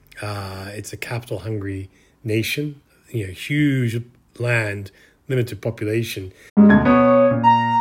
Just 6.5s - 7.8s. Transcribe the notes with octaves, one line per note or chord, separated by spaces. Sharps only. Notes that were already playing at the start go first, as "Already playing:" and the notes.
G#2 G3 G#3
D2 B2 G#6
B2 B3 C#5
A#2
A#5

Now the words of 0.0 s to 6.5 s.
uh, it's a capital hungry nation, you know, huge land, limited population.